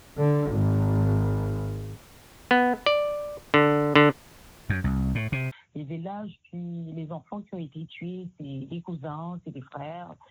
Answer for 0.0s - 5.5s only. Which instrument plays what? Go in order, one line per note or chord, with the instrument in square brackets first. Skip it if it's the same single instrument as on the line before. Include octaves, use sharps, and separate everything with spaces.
[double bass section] D3
G#1
[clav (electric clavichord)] B3
D5
D3
D3
[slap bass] F#2
C2
A2
C3